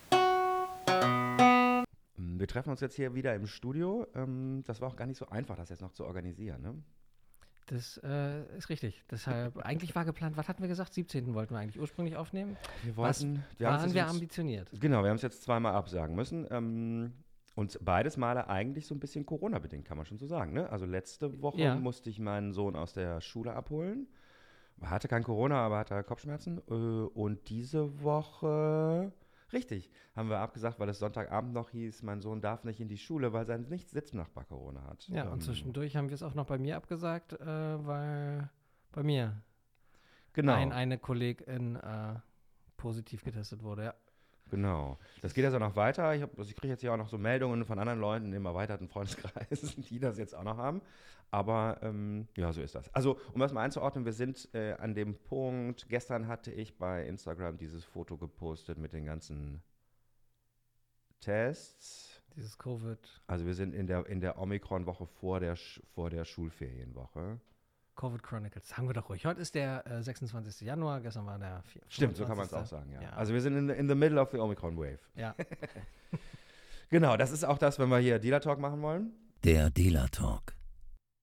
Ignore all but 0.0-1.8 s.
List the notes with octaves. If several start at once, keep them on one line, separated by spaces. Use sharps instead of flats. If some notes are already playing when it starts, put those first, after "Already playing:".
F#4
F#3
B2
B3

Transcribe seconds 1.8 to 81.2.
Wir treffen uns jetzt hier wieder im Studio. Ähm, Das war auch gar nicht so einfach, das jetzt noch zu organisieren. Ne? Das äh, ist richtig. Deshalb, eigentlich war geplant, was hatten wir gesagt? 17. wollten wir eigentlich ursprünglich aufnehmen. Wir Was wollten, wir haben waren wir jetzt- ambitioniert? Genau, wir haben es jetzt zweimal absagen müssen. Ähm, und beides Male eigentlich so ein bisschen Corona-bedingt, kann man schon so sagen. Ne? Also letzte Woche Ja. musste ich meinen Sohn aus der Schule abholen. Hatte kein Corona, aber hatte Kopfschmerzen. Äh, Und diese Woche, richtig, haben wir abgesagt, weil es Sonntagabend noch hieß, mein Sohn darf nicht in die Schule, weil sein Nicht-Sitznachbar Corona hat. Ja, Ähm, und zwischendurch haben wir es auch noch bei mir abgesagt, äh, weil bei mir genau. ein, eine Kollegin äh, positiv getestet wurde. Ja. Genau. Das geht auch noch weiter. Ich, hab- also ich kriege jetzt hier auch noch so Meldungen von anderen Leuten im erweiterten Freundeskreis, die das jetzt auch noch haben. Aber ähm, ja, so ist das. Also, um das mal einzuordnen, wir sind äh, an dem Punkt, gestern hatte ich bei Instagram dieses Foto gepostet mit den ganzen Tests. Dieses Covid, Also wir sind in der, in der Omikron-Woche vor der, vor der Schulferienwoche. Covid Chronicles. Sagen wir doch ruhig. Heute ist der äh, 26. Januar, gestern war der 4. Stimmt, so kann man es auch sagen, ja. Ja. Also wir sind in the, in the middle of the Omikron-Wave. ja. Genau, das ist auch das, wenn wir hier Dealer-Talk machen wollen. Der Dealer Talk.